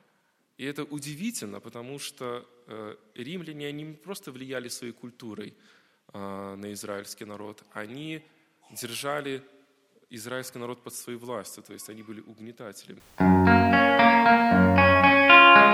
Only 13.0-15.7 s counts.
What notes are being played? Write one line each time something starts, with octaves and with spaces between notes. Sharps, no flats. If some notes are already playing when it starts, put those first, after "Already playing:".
F#2
A#3
C#4
A#3
A#3
F#2
C#4
C#4
F4
G#3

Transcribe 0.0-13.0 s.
И это удивительно, потому что э, римляне, они не просто влияли своей культурой а, на израильский народ, они держали израильский народ под своей властью, то есть они были угнетателями.